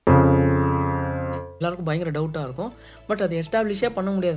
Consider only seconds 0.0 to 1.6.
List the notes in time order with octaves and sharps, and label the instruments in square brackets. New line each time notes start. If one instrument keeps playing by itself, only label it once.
[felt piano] F2 C#3